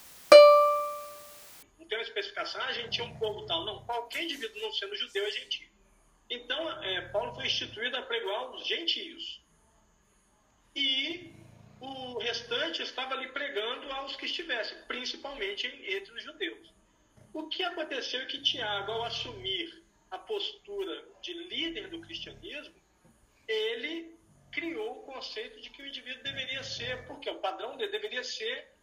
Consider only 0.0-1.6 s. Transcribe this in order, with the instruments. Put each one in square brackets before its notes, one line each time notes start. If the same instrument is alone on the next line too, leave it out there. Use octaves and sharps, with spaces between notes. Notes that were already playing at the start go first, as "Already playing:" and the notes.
[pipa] D5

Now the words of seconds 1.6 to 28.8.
não tem uma especificação, ah, gentio é um povo tal. Não, qualquer indivíduo não sendo judeu é gentio. Então, é, Paulo foi instituído a pregar os gentios. E o restante estava ali pregando aos que estivessem, principalmente entre os judeus. O que aconteceu é que Tiago, ao assumir a postura de líder do cristianismo, ele criou o conceito de que o indivíduo deveria ser, porque o padrão dele deveria ser